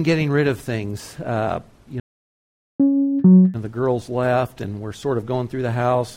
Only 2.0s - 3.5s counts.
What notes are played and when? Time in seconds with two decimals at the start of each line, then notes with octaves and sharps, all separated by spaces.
2.80 C#4
3.24 F#3